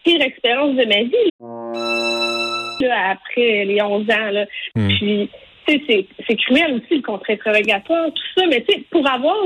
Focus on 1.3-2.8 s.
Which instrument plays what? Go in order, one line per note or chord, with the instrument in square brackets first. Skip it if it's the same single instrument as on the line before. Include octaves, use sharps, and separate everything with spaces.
[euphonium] A#2
[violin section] E6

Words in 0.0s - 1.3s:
pire expérience de ma vie